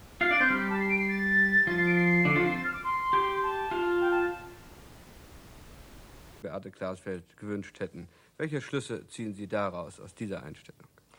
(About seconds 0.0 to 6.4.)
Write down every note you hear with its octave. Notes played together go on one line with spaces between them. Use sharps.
F4 F5 C7
D4 D5 A6
C4 C5 G6
G3 G4 F6
D6
A5
C7
D7
C7
A6
F3 F4 A6
C7
D7
C7
D3 D4
F3 F4
C4 C5
A6
F6
D6
C6
G4 G5
C6
A5
F4 F5
G5
A5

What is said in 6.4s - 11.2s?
Beate Glasfeld gewünscht hätten. Welche Schlüsse ziehen Sie daraus, aus dieser Einstellung?